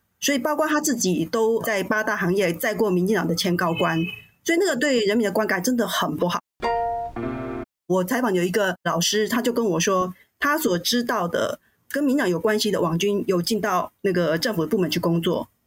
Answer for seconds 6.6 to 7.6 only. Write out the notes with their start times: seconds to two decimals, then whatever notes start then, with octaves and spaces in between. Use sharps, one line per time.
6.62 A#4 F5 A#5
7.16 A#2
7.23 C3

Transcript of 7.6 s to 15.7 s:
我采访有一个老师，他就跟我说，他所知道的跟民党有关系的网军有进到那个政府部门去工作。